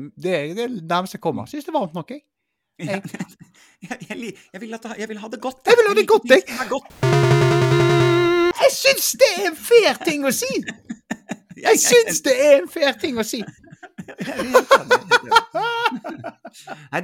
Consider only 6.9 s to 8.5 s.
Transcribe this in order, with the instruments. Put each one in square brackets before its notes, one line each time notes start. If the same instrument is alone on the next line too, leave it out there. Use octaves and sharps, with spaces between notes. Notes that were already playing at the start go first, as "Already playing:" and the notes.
[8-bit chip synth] C3 [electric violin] F4
[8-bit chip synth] C#3
C3
C#3
C3
C#3
C3
[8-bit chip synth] C#3 [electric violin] F4
[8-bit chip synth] C3
C#3
C3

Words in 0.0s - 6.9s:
det, det er det nærmeste jeg kommer. Syns det er varmt nok, jeg. Jeg, jeg, jeg, jeg, vil at, jeg vil ha det godt. Jeg vil ha det godt, jeg. Det.